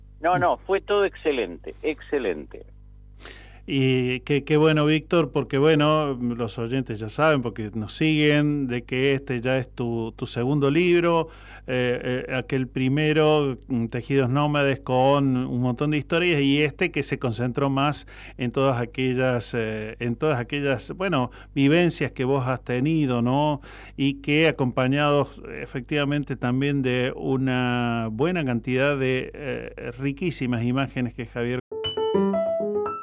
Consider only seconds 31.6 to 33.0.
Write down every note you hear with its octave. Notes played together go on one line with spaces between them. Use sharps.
A4
F#7
A4
G3
E5
E5
G#3
G#4
E6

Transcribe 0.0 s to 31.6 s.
No, no, fue todo excelente, excelente. Y qué, bueno, Víctor, porque bueno, los oyentes ya saben, porque nos siguen, de que este ya es tu, tu segundo libro, eh, eh, aquel primero, mm, Tejidos Nómades, con un montón de historias, y este que se concentró más en todas aquellas, eh, en todas aquellas, bueno, vivencias que vos has tenido, ¿no? Y que acompañados efectivamente también de una buena cantidad de eh, riquísimas imágenes que Javier